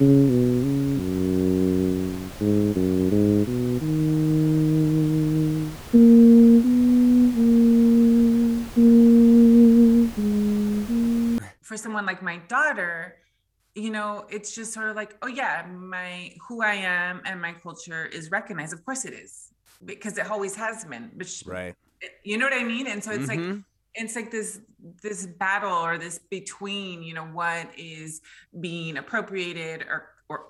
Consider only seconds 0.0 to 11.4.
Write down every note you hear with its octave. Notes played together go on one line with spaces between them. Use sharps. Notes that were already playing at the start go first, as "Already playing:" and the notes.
Already playing: C#3
B2
C#3
F#2
G#2
F#2
G#2
B2
D#3
A#3
B3
A#3
A#3
G#3
A#3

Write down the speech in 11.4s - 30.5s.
For someone like my daughter, you know, it's just sort of like, oh yeah, my who I am and my culture is recognized. Of course it is, because it always has been. But she, right, you know what I mean? And so it's mm-hmm. like it's like this this battle or this between you know what is being appropriated or or